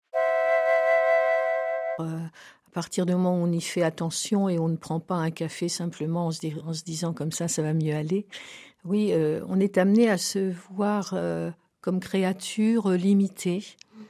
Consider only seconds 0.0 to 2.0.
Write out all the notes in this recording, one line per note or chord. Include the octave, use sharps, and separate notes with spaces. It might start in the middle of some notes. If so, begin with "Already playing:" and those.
C5 E5 F#5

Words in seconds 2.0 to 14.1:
Euh, à partir du moment où on y fait attention et on ne prend pas un café simplement en se, disant comme ça, ça va mieux aller. Oui, euh, on est amené à se voir euh, comme créature limitée.